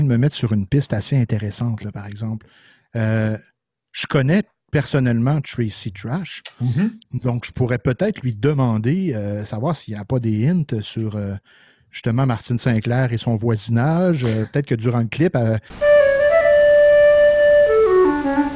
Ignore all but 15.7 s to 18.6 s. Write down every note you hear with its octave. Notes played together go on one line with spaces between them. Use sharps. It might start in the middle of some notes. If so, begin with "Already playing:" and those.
D5
C#5
D5
E5
D5
A4
F#4
D4
C#4
D4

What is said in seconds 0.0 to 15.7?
de me mettre sur une piste assez intéressante, là, par exemple. Euh, je connais personnellement Tracy Trash. Mm-hmm. Donc, je pourrais peut-être lui demander, savoir s'il n'y a pas des hints sur justement Martine Sinclair et son voisinage. peut-être que durant le clip,